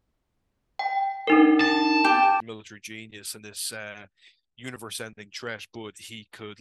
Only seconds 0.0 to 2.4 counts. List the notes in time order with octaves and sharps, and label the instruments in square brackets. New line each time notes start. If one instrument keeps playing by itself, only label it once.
[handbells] G5
D4 D#4 A#4
[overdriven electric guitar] A5
[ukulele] G4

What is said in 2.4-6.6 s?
a military genius and this uh, universe-ending threat, but he could